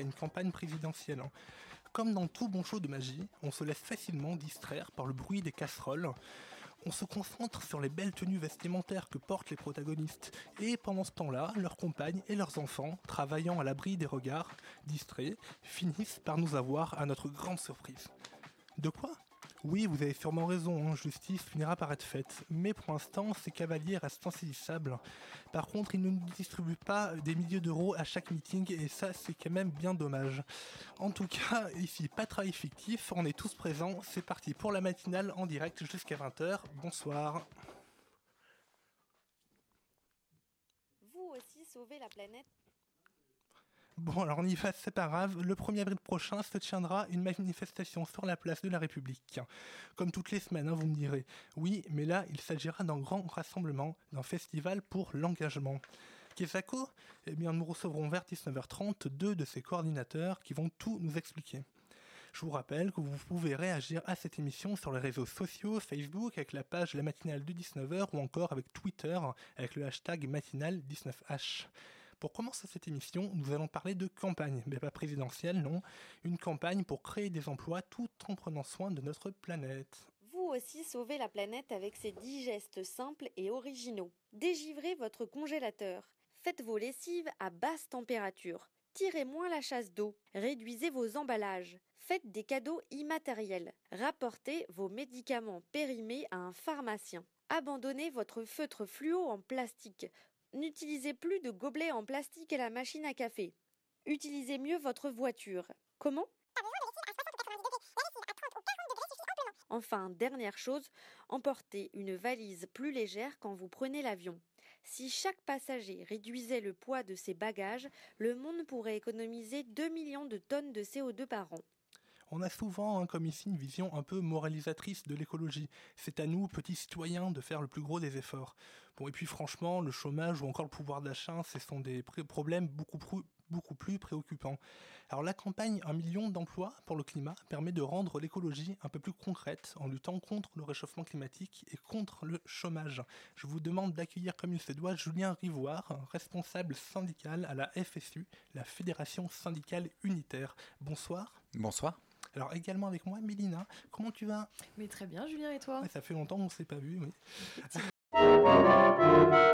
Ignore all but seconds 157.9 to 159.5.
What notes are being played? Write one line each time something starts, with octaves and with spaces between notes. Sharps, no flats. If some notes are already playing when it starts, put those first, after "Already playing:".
E2 D#3 E5 A#5
F#2 C3 G#3 A#3 C#5 A#5
C3 G3 F4 C#5 D5
F#2 D3 D#3 F4 E5
A#4 E5 F#5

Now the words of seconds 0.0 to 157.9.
une campagne présidentielle. hein. Comme dans tout bon show de magie, on se laisse facilement distraire par le bruit des casseroles. On se concentre sur les belles tenues vestimentaires que portent les protagonistes. Et pendant ce temps-là, leurs compagnes et leurs enfants, travaillant à l'abri des regards, distraits, finissent par nous avoir à notre grande surprise. De quoi oui, vous avez sûrement raison, hein, justice finira par être faite. Mais pour l'instant, ces cavaliers restent insaisissables. Par contre, ils ne distribuent pas des milliers d'euros à chaque meeting, et ça, c'est quand même bien dommage. En tout cas, ici, pas de travail fictif, on est tous présents. C'est parti pour la matinale en direct jusqu'à 20h. Bonsoir. Vous aussi sauvez la planète. Bon, alors on y va, c'est pas grave. Le 1er avril prochain se tiendra une manifestation sur la place de la République. Comme toutes les semaines, hein, vous me direz. Oui, mais là, il s'agira d'un grand rassemblement, d'un festival pour l'engagement. Kesako Eh bien, nous recevrons vers 19h30 deux de ses coordinateurs qui vont tout nous expliquer. Je vous rappelle que vous pouvez réagir à cette émission sur les réseaux sociaux, Facebook avec la page La Matinale de 19h ou encore avec Twitter avec le hashtag Matinale19h. Pour commencer cette émission, nous allons parler de campagne, mais pas présidentielle, non. Une campagne pour créer des emplois tout en prenant soin de notre planète. Vous aussi sauvez la planète avec ces 10 gestes simples et originaux. Dégivrez votre congélateur. Faites vos lessives à basse température. Tirez moins la chasse d'eau. Réduisez vos emballages. Faites des cadeaux immatériels. Rapportez vos médicaments périmés à un pharmacien. Abandonnez votre feutre fluo en plastique. N'utilisez plus de gobelets en plastique à la machine à café. Utilisez mieux votre voiture. Comment? Enfin, dernière chose, emportez une valise plus légère quand vous prenez l'avion. Si chaque passager réduisait le poids de ses bagages, le monde pourrait économiser 2 millions de tonnes de CO2 par an. On a souvent, hein, comme ici, une vision un peu moralisatrice de l'écologie. C'est à nous, petits citoyens, de faire le plus gros des efforts. Bon, et puis franchement, le chômage ou encore le pouvoir d'achat, ce sont des problèmes beaucoup plus beaucoup plus préoccupants. Alors la campagne Un million d'emplois pour le climat permet de rendre l'écologie un peu plus concrète en luttant contre le réchauffement climatique et contre le chômage. Je vous demande d'accueillir comme il se doit Julien Rivoire, responsable syndical à la FSU, la Fédération syndicale unitaire. Bonsoir. Bonsoir. Alors également avec moi, Mélina. Comment tu vas? Mais très bien, Julien, et toi? Ouais, Ça fait longtemps qu'on ne s'est pas vu, oui.